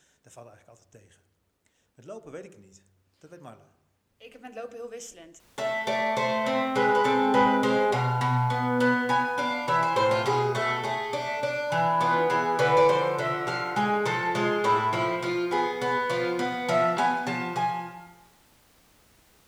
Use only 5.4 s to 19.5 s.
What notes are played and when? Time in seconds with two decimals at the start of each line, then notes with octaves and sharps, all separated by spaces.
5.58 A3 E5
5.87 A3 D5
6.17 A3 C5
6.46 C4
6.76 G#3 B4
6.95 B4
7.04 C4 A4
7.34 G#3 B4
7.63 G#3 C5
7.92 B2 F5
8.21 B2
8.50 B3
8.80 B3
9.09 B3 G#5
9.38 D4 F5
9.68 E3 E5
9.83 C5
9.96 A2 C5
10.11 F4
10.26 B2 G#4
10.55 A3 A4
10.84 A3 G#4
11.13 D4
11.43 D4
11.72 E3
12.01 B3 F4
12.30 E3 G#4
12.59 D3 B4
12.77 D5
12.89 F3 C5
13.18 D3 E5
13.47 F3 F5
13.76 G#3 G#5
14.06 F3 A4
14.35 G#3 F4
14.64 A2 E4
14.93 F3 E4
15.23 F3 F4
15.51 B3 G#4
15.81 B3
16.10 F3 F4
16.39 B3
16.68 F3 E5
16.98 B3 G#5
17.27 F3 A5
17.56 F3 G#5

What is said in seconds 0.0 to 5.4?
Dat valt eigenlijk altijd tegen. Met lopen weet ik het niet. Dat weet Marla. Ik heb met lopen heel wisselend.